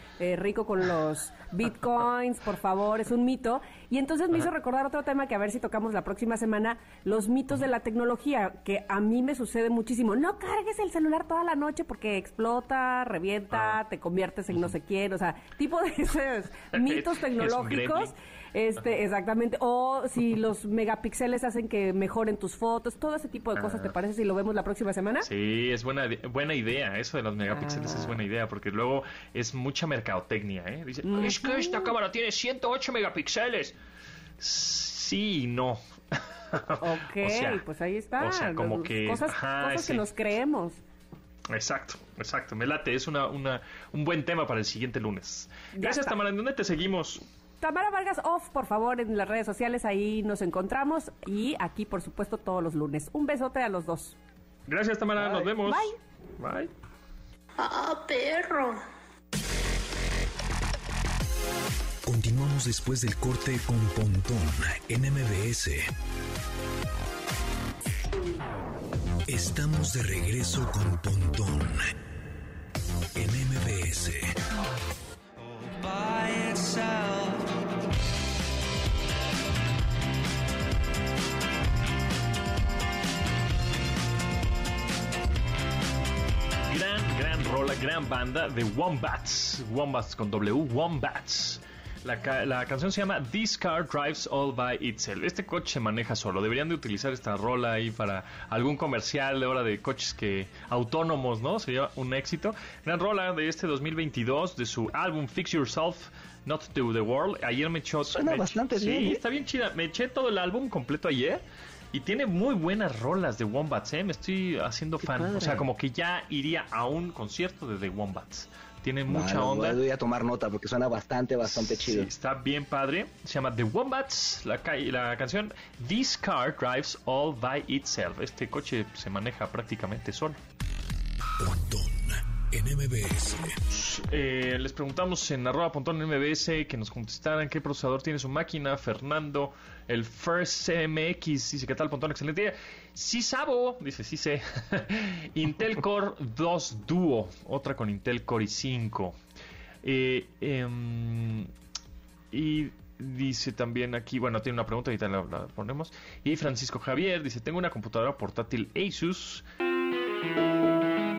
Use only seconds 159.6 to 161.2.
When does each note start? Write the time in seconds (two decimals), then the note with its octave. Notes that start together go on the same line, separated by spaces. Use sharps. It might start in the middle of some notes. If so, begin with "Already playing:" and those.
Already playing: C4 F4
159.93 B3
160.08 G#3
160.23 E3
160.37 E4
160.63 E4
160.82 E3
160.97 G#3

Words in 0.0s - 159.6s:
eh, rico con los bitcoins, por favor, es un mito. Y entonces me hizo recordar otro tema que a ver si tocamos la próxima semana, los mitos de la tecnología, que a mí me sucede muchísimo. No cargues el celular toda la noche porque explota, revienta, Ah. te conviertes en no sé quién, o sea, tipo de esos mitos tecnológicos. Este, exactamente. O si los megapíxeles hacen que mejoren tus fotos, todo ese tipo de cosas, ¿te parece si lo vemos la próxima semana? Ah. Sí, es buena, buena idea. Eso de los megapíxeles Ah. es buena idea, porque luego es mucha mercadotecnia, ¿eh? Dice, es que esta cámara tiene 108 megapíxeles. Sí y no. Ok, O sea, pues ahí está. o sea, como Los- que, Cosas, ajá, cosas que nos creemos. Exacto, exacto. Me late. Es una, una, un buen tema para el siguiente lunes. Ya Gracias, está. Tamara. ¿En dónde te seguimos? Tamara Vargas Off, por favor, en las redes sociales, ahí nos encontramos. Y aquí, por supuesto, todos los lunes. Un besote a los dos. Gracias, Tamara. Nos vemos. Bye. Bye. Ah, perro. Continuamos después del corte con Pontón en MBS. Estamos de regreso con Pontón en MBS. Gran, rola, gran banda de Wombats. Wombats con W, Wombats. La, ca- la canción se llama This Car Drives All By Itself. Este coche se maneja solo. Deberían de utilizar esta rola ahí para algún comercial de hora de coches que autónomos, ¿no? Sería un éxito. Gran rola de este 2022 de su álbum Fix Yourself. Not to the World. Ayer me echó. Suena me- bastante sí, bien, ¿eh? está bien chida. Me eché todo el álbum completo ayer. Y tiene muy buenas rolas de Wombats, ¿eh? Me estoy haciendo fan. O sea, como que ya iría a un concierto de The Wombats. Tiene mucha Bueno, onda. Voy a tomar nota porque suena bastante, bastante chido. Sí, está bien padre. Se llama The Wombats. La, ca- la canción This Car Drives All By Itself. Este coche se maneja prácticamente solo. Pontón en MBS. Eh, les preguntamos en arroba pontón MBS que nos contestaran qué procesador tiene su máquina. Fernando, el First CMX, dice, ¿qué tal, Pontón? Excelente día. Sí sabo, dice, sí sé. Intel Core 2 Duo, otra con Intel Core i5. Eh, em, y dice también aquí, bueno, tiene una pregunta, ahorita la, la ponemos. Y Francisco Javier dice, tengo una computadora portátil Asus